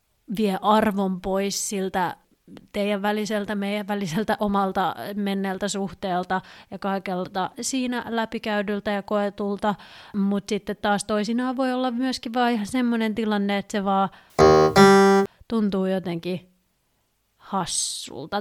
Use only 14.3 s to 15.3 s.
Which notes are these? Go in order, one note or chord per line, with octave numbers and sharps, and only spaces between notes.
D#2
G3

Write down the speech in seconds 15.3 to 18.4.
tuntuu jotenkin hassulta.